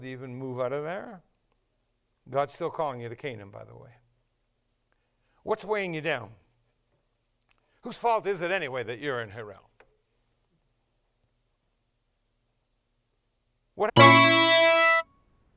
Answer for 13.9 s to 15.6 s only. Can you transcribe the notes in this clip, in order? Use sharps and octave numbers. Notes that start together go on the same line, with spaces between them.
A#2 C#4 E5 B5 C#6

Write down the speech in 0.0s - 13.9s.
to even move out of there? God's still calling you to Canaan, by the way. What's weighing you down? Whose fault is it anyway that you're in Haran? What